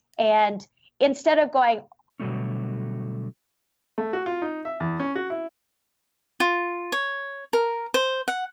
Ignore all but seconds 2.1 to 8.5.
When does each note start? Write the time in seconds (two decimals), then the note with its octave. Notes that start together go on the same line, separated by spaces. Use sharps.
2.20 B2 D3 F#3 G3 A3 C#4
3.98 A3
4.13 F#4
4.26 F4
4.42 D#4
4.65 E5
4.80 E2
5.00 C#4
5.15 F#4
5.30 E4
6.40 F4
6.92 C#5
7.53 A#4
7.94 C5
8.28 F#5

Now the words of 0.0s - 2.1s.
and instead of going